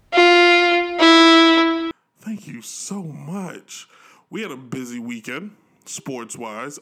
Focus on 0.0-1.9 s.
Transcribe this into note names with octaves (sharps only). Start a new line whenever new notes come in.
F4
E4